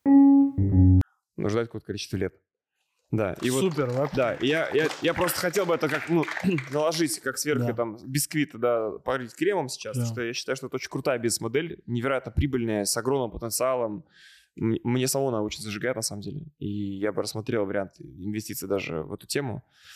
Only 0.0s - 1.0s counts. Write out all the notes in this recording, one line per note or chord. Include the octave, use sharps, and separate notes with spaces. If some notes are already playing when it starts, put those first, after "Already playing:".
C#4
G2
F#2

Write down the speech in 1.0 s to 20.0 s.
Нужно ждать какое-то количество лет. Да, и Супер, вот, да. И я, я, я просто хотел бы это как, ну, наложить, как сверху да. там бисквит, да, полить кремом сейчас, да. что я считаю, что это очень крутая бизнес-модель, невероятно прибыльная, с огромным потенциалом. Мне самого она очень зажигает, на самом деле. И я бы рассмотрел вариант инвестиций даже в эту тему.